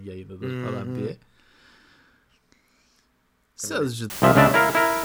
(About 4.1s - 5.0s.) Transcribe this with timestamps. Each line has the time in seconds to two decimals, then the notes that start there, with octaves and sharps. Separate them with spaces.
4.22 C2 F3 E5
4.35 C#2 C#3 D4 D5 E5 A5
4.54 E4 A#4 F5
4.75 E4 A#4